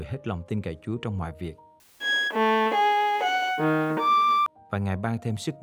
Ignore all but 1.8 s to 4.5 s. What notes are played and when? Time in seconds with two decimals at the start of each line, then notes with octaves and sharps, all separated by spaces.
2.03 G#6
2.33 A3
2.75 G#4
3.24 F#5
3.59 D#3
4.00 D6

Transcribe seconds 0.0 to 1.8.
hết lòng tin cậy Chúa trong mọi việc